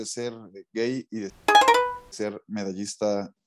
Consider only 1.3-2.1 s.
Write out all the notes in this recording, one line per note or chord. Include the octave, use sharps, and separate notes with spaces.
G#4
G#5
C5
A#4
B4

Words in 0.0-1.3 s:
de ser gay y de